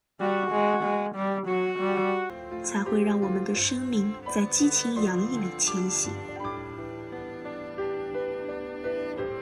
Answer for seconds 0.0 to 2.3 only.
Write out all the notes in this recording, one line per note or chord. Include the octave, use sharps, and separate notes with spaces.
G3 F#4
G#3
G#3
G3
F#3 F#4
G3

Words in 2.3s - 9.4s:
才会让我们的生命在激情洋溢里前行。